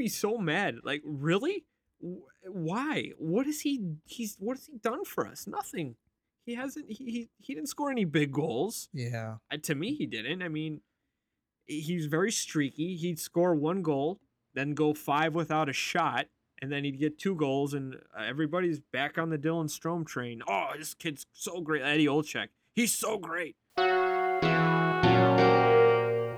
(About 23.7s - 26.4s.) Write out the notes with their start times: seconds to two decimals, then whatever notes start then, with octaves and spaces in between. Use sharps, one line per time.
23.78 F#3 F#4 F5
24.42 E3 F#4 G#4 E5
25.03 A#2 F#3 C#4 F4 A5
25.38 A#3 F#4 G4 A#4 C5